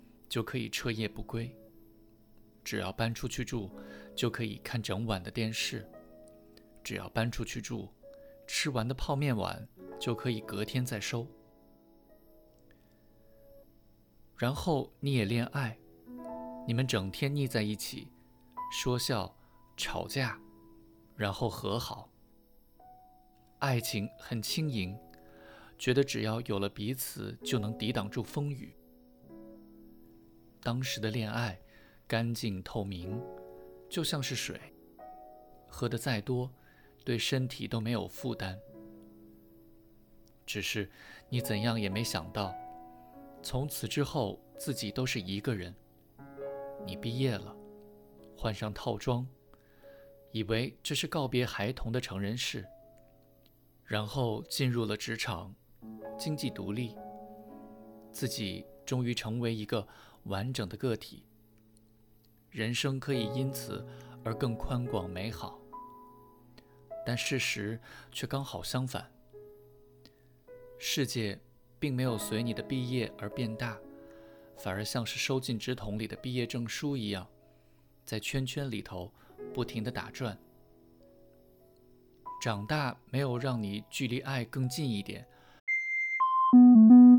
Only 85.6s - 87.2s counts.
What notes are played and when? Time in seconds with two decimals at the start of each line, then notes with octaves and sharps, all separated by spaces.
85.68 C7
86.20 C6
86.53 B3
86.75 A3
86.90 B3